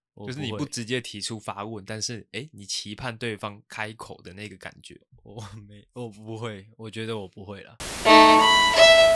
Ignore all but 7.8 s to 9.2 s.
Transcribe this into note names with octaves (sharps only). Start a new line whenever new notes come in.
A3 D#4
B5
E5